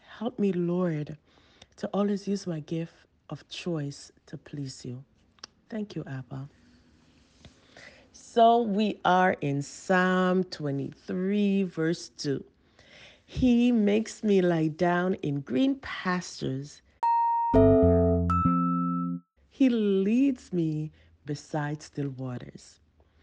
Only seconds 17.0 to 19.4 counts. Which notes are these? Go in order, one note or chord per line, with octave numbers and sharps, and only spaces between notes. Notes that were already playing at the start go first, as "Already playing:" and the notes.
A#5
G1 C4 A4 E5
F2
E6
F3 C4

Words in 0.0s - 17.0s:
Help me, Lord, to always use my gift of choice to please you. Thank you, Abba. So we are in Psalm 23, verse 2. He makes me lie down in green pastures.